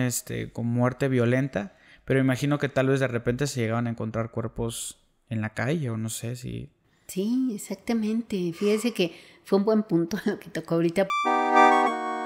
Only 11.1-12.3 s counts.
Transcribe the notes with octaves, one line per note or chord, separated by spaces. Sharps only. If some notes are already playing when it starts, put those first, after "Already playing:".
Already playing: D6
B3 D#4 G4
D6
C#6
A#3 D#4 F#4 C#6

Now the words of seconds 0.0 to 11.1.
este, con muerte violenta pero imagino que tal vez de repente se llegaban a encontrar cuerpos en la calle o no sé si... Sí, exactamente. Fíjese que fue un buen punto lo que tocó ahorita